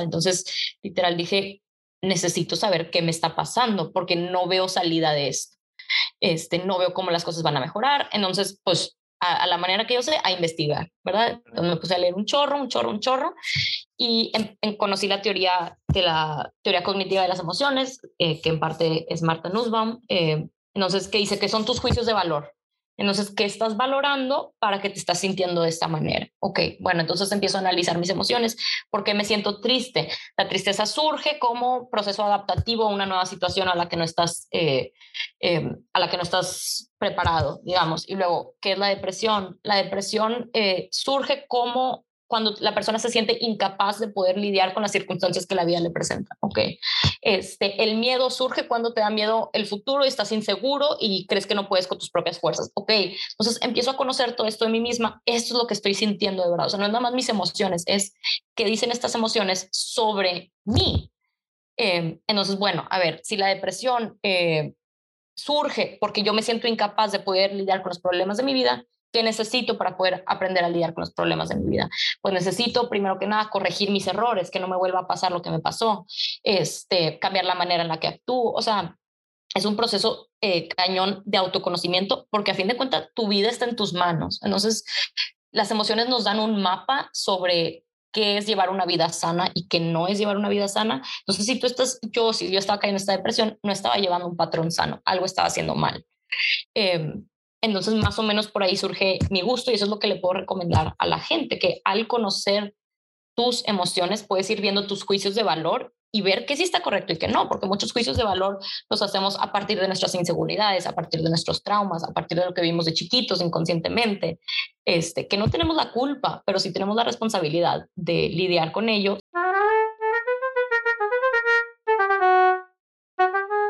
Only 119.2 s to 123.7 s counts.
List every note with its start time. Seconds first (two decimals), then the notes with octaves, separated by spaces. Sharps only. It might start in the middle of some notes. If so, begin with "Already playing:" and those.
119.35 F4
119.43 F#4
119.52 G4
119.60 G#4
119.69 A4
120.01 A4
120.12 A#4
120.27 B4
120.42 C5
120.56 B4
120.71 A#4
120.86 A#4
121.00 G#4
121.11 B4
121.22 C5
121.33 A#4
121.44 A#4
121.88 A4
121.99 G4
122.09 G4
122.21 F#4
123.19 F#4
123.34 G4
123.49 G#4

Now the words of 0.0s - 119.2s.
Entonces, literal, dije, necesito saber qué me está pasando porque no veo salida de esto este, no veo cómo las cosas van a mejorar, entonces, pues a, la manera que yo sé, a investigar, ¿verdad? Entonces me puse a leer un chorro, un chorro, un chorro, y conocí la teoría de la teoría cognitiva de las emociones, eh, que en parte es Marta Nussbaum, eh, entonces, que dice que son tus juicios de valor. Entonces, ¿qué estás valorando para que te estás sintiendo de esta manera? Ok, bueno, entonces empiezo a analizar mis emociones. ¿Por qué me siento triste? La tristeza surge como proceso adaptativo a una nueva situación a la que no estás, eh, em, a la que no estás preparado, digamos. Y luego, ¿qué es la depresión? La depresión eh, surge como cuando la persona se siente incapaz de poder lidiar con las circunstancias que la vida le presenta. Ok. Este, el miedo surge cuando te da miedo el futuro y estás inseguro y crees que no puedes con tus propias fuerzas. Ok. Entonces empiezo a conocer todo esto de mí misma. Esto es lo que estoy sintiendo de verdad. O sea, no es nada más mis emociones, es qué dicen estas emociones sobre mí. Em, entonces, bueno, a ver, si la depresión eh, surge porque yo me siento incapaz de poder lidiar con los problemas de mi vida, ¿Qué necesito para poder aprender a lidiar con los problemas de mi vida? Pues necesito, primero que nada, corregir mis errores, que no me vuelva a pasar lo que me pasó, este, cambiar la manera en la que actúo. O sea, es un proceso eh, cañón de autoconocimiento, porque a fin de cuentas tu vida está en tus manos. Entonces, las emociones nos dan un mapa sobre qué es llevar una vida sana y qué no es llevar una vida sana. Entonces, si tú estás, yo, si yo estaba cayendo en esta depresión, no estaba llevando un patrón sano, algo estaba haciendo mal. Eh, entonces, más o menos por ahí surge mi gusto y eso es lo que le puedo recomendar a la gente, que al conocer tus emociones puedes ir viendo tus juicios de valor y ver qué sí está correcto y qué no, porque muchos juicios de valor los hacemos a partir de nuestras inseguridades, a partir de nuestros traumas, a partir de lo que vimos de chiquitos inconscientemente, este, que no tenemos la culpa, pero sí tenemos la responsabilidad de lidiar con ello